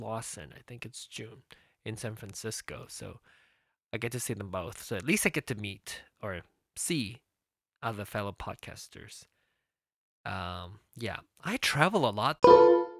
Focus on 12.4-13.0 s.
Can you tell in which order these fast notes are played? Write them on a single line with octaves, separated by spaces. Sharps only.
B4 F4 A4